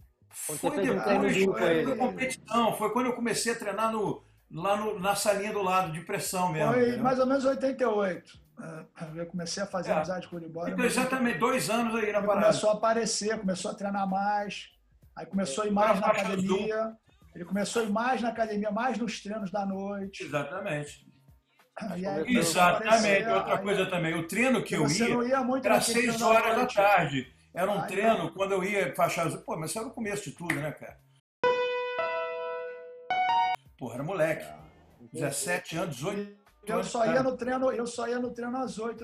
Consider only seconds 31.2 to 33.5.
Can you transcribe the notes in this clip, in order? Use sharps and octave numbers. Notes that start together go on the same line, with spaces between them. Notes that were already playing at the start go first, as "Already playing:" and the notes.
B4
E5
F#5
A#5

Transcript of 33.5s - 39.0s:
Pô, era moleque. É. 17 anos, 18 eu só ia no treino, eu só ia no treino às 8